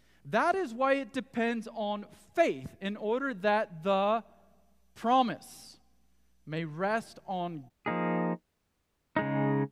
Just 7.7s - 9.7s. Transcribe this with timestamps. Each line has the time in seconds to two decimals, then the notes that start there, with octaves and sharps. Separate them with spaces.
7.86 F3 A#3 D#4 G#4
9.16 C#3 G#3 D#4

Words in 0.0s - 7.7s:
That is why it depends on faith, in order that the promise may rest on